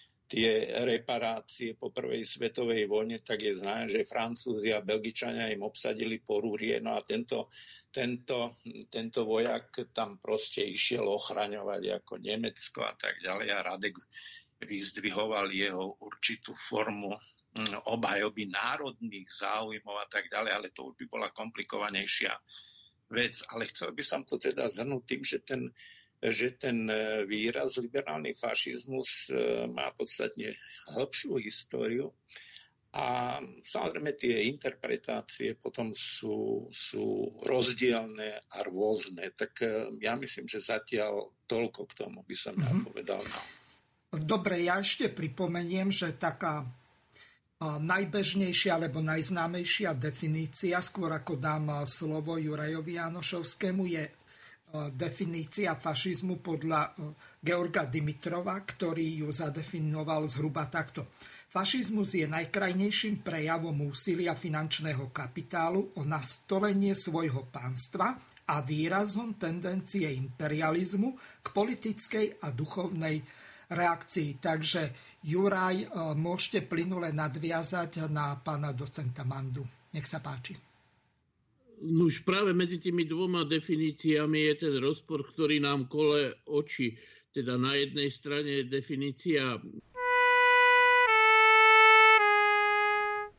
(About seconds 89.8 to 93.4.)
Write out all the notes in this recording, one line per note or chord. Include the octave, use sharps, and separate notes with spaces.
B4
A4
G#4